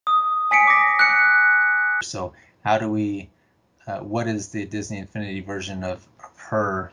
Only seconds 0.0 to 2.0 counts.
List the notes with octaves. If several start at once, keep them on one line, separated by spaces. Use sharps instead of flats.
D#6
G#5 B6 C#7 D7
D6 A#6
F#6 C#7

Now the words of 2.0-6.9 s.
So how do we? Uh, what is the Disney Infinity version of, of her?